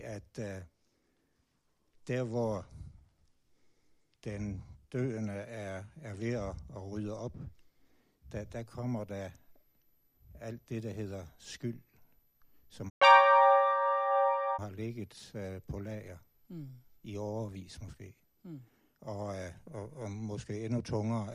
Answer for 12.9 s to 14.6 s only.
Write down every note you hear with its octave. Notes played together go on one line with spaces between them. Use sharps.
C#5 G5 A#5 D6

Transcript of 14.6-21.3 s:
har ligget øh, på lager Mm. i overvis måske. Mm. Og, øh, og, og måske endnu tungere,